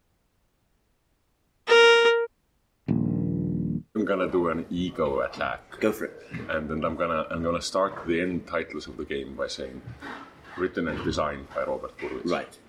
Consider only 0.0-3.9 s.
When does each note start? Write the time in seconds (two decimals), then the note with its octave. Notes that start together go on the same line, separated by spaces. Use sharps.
1.68 A#4
2.88 D#1 A#1